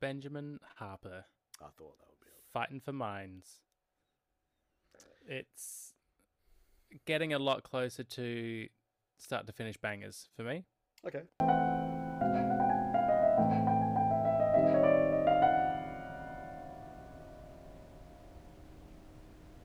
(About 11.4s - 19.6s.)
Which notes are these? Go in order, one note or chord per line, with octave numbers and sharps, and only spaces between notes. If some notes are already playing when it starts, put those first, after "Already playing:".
Already playing: E3 A3 C4 E5 G5
F#5
B2 G#3 C4 F5
F5
F#5
G5
G#5
F5
D#5
E5
A2 E3 A3 C4 G5
G5
G5
G#5
G5
E5
E5
D#5
D#3 G3 C4 E5
D#5
C#5
D5
D#5
F5
F#5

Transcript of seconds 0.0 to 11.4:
Benjamin Harper, I thought that would be. Fight for Your Mind. It's getting a lot closer to start to finish bangers for me. Okay.